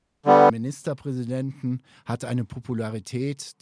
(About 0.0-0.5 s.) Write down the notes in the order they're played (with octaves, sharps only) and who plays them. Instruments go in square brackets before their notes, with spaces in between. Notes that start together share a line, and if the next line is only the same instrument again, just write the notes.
[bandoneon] D3 G3 B3